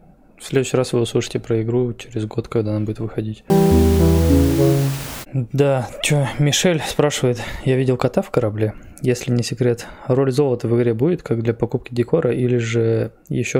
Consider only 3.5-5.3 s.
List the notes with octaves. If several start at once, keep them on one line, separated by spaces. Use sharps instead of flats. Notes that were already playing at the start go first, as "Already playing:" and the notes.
Already playing: E3 G3
E2
E3
C#3
C#3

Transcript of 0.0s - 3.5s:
В следующий раз вы услышите про игру через год, когда она будет выходить.